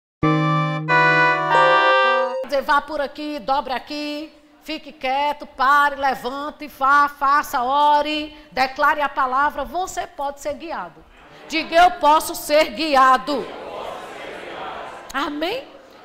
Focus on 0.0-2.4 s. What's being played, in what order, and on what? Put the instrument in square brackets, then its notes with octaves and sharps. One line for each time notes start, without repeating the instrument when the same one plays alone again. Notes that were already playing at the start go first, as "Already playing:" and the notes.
[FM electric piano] D#3 [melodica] C4 D5 D6
[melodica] E4 F#4 D5 [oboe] B4
[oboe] G4 [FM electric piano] C5 A#5
[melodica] B3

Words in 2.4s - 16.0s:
dizer, vá por aqui, dobre aqui, fique quieto, pare, levante, vá, faça, ore, declare a palavra, você pode ser guiado. Diga, eu posso ser guiado. Amém?